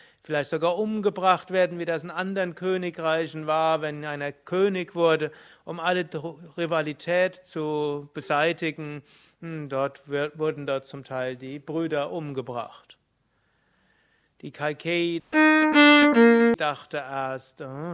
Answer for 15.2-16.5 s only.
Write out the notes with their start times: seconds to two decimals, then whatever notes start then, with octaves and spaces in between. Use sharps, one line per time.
15.34 D#4
15.74 D4
16.15 A#3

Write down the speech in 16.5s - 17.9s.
dachte erst, oh,